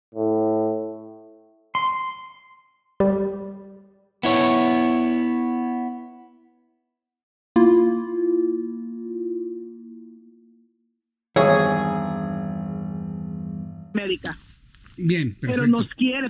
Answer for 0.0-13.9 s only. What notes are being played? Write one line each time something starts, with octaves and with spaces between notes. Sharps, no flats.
A2
C6
G3
B3 E4 C#5
A#3 E4 F4
G#1 E2 G2 G#4 C#5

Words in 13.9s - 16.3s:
médica. Bien, Pero nos quiere,